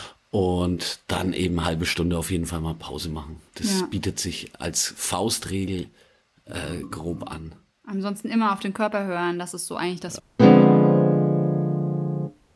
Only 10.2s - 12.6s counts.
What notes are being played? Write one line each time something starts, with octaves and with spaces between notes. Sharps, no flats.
D3 F3 F#3 G#3 B3 C4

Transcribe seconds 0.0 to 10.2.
Und dann eben halbe Stunde auf jeden Fall mal Pause machen. Das Ja. bietet sich als Faustregel äh, grob an. Ansonsten immer auf den Körper hören, das ist so eigentlich das ja.